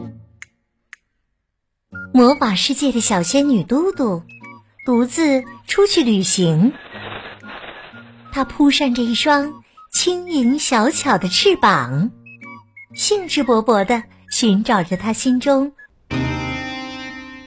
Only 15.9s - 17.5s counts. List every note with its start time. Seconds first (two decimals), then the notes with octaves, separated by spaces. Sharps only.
16.11 D#2 C3 C4 D4 D#4 D#6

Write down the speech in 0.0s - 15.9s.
魔法世界的小仙女嘟嘟独自出去旅行。它扑扇着一双轻盈小巧的翅膀，兴致勃勃地寻找着它心中